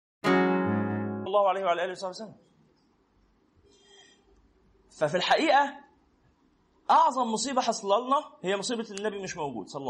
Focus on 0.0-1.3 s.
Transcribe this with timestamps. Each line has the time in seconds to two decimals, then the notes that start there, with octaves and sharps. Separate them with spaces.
0.24 E3 F#3 G#3 C#4 F#4
0.65 G#2